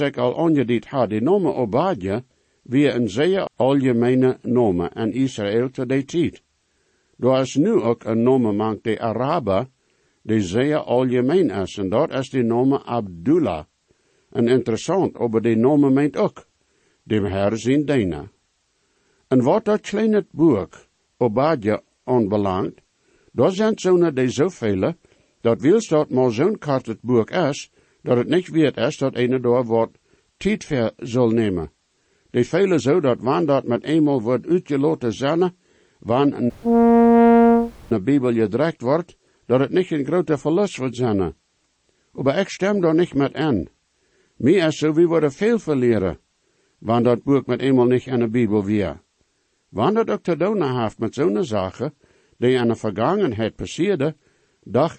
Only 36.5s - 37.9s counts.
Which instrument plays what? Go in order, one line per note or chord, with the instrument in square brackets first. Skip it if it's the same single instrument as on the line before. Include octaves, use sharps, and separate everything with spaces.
[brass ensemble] A#3